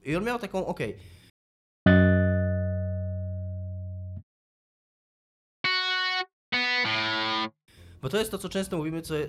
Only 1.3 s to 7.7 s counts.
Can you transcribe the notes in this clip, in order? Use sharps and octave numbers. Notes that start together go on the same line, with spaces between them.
F#2 D#5 F#6 A6
F#4
B3
A2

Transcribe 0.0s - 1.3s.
I on miał taką, okej,